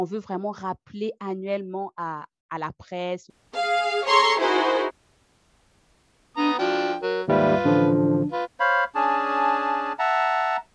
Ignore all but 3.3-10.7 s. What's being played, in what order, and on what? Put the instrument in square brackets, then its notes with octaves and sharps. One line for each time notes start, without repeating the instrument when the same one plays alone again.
[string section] G#4 F5
G#4 A4 C#5 A#5 C6 C#6
D#4 E4 F#4 G#4 A#4 C5
[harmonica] B3 A#5 D#6 [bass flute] D4
[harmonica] F3 D4 G5 [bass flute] F#4
[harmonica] F#3 [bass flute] A#4
[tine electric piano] D#2 G#2 G3 [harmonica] F4 B4 [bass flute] E5
[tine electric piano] A1 D3 F3 [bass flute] D4
[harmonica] F4 B4
[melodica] C5 C#5 F5 B5
C#4 D4 G#4 A5
E5 F#5 A5 A#5